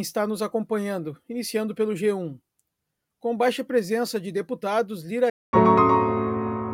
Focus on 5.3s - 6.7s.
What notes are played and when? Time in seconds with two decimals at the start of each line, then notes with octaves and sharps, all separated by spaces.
5.53 A2 F#3 A3 A#5 C#6
5.65 A#5 C#6
5.77 C6 D#6
5.89 A#5 C#6